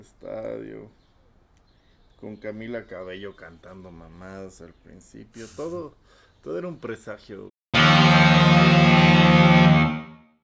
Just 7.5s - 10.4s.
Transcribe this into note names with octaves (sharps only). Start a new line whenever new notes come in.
D#2 F3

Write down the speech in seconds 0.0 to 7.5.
estadio. Con Camila Cabello cantando mamadas al principio. Todo, todo era un presagio,